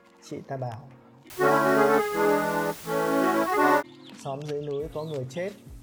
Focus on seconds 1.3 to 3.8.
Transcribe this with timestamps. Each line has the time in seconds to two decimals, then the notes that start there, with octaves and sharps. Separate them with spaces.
1.39 D3 A3 C#4 F#4
1.51 E4
1.64 F#4
1.76 G#4
1.87 A4
1.97 G#4
2.13 E3 G#3 D4
2.84 E3 A3 C#4
3.22 F#4
3.34 E4
3.45 F#4
3.52 G#4
3.57 C#3 G#3 D4 F#4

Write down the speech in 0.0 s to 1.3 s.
Chị ta bảo,